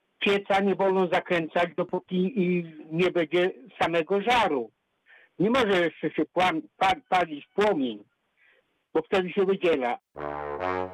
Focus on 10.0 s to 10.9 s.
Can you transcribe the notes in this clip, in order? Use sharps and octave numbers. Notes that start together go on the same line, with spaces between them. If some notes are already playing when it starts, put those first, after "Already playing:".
D2
F#2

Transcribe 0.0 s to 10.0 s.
pieca nie wolno zakręcać, dopóki nie będzie samego żaru. Nie może jeszcze się płam, pa, palić płomień, bo wtedy się wydziela.